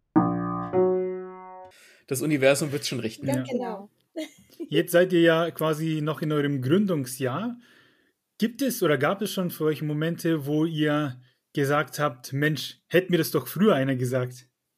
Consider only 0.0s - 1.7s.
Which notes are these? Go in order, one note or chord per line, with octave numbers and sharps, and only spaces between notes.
A#1
F#3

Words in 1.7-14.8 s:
das Universum wird schon richten. Ja, genau. Jetzt seid ihr ja quasi noch in eurem Gründungsjahr. Gibt es oder gab es schon für euch Momente, wo ihr gesagt habt, Mensch, hätte mir das doch früher einer gesagt?